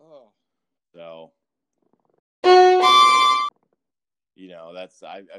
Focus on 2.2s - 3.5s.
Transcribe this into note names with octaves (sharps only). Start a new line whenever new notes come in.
F#4
C6 D6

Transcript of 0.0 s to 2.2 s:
Oh, So,